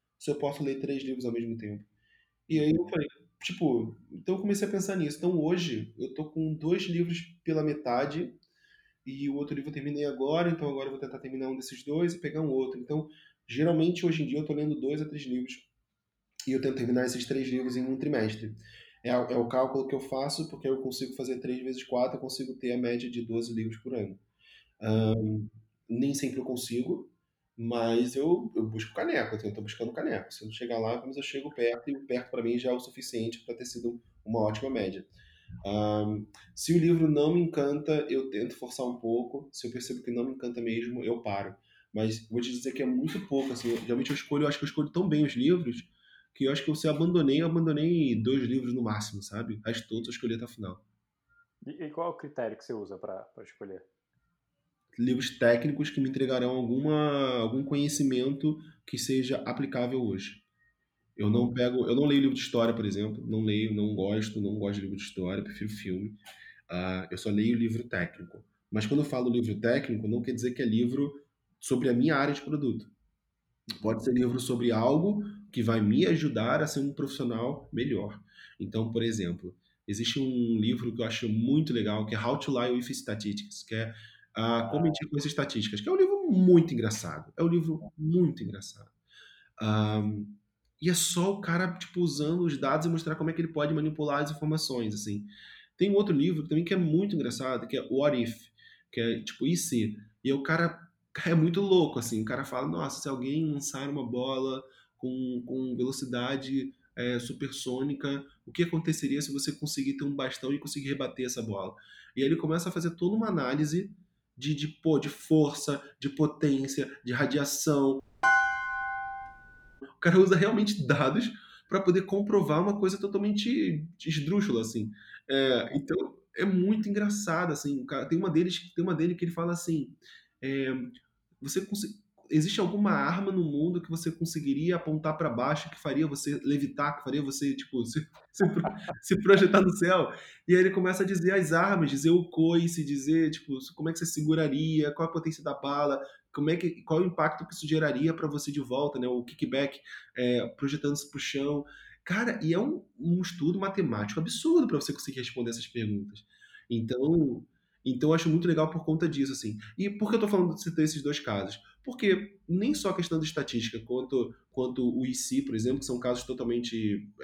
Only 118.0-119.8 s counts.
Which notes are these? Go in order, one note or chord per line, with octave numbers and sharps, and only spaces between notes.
G5 C6 F#6